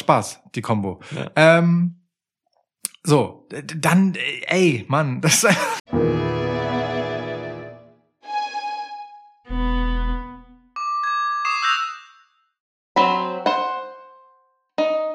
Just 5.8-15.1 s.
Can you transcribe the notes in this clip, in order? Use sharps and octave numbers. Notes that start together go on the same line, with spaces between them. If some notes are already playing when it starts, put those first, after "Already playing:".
E2 A#2 D#3 B3 G#4 D5 E5
G#5
E1 B3
D6
D6 G#6
C#6 D#6 C7 E7
C#6 E6 F#6 G6 A#6 F7
F#3 C4 B5
C5 F#5
D#4